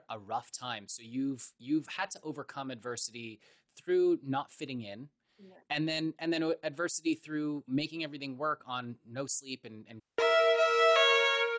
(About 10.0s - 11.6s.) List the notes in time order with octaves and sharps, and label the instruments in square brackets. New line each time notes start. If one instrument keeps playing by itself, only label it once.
[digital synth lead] A#4 [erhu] E5
[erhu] E5
C#5